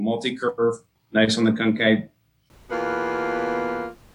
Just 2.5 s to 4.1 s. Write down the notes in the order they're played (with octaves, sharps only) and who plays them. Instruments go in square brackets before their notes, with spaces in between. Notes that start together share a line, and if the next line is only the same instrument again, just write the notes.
[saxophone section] E2 B2 A#3 F4 B4